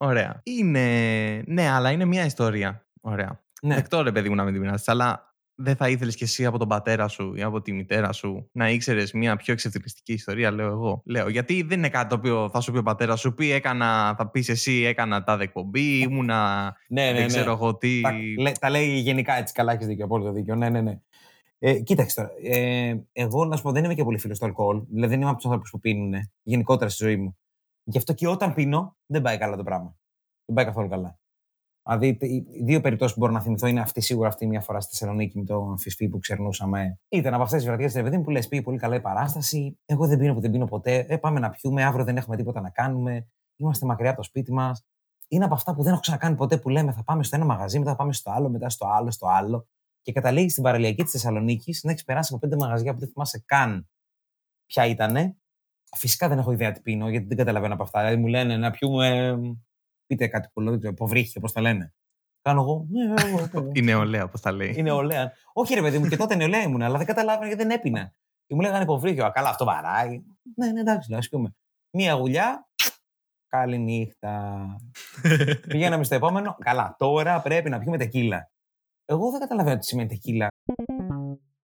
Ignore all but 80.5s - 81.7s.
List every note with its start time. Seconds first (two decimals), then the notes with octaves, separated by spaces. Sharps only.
80.69 B3
80.79 A#3
80.89 C4
80.99 F#3
81.09 C#3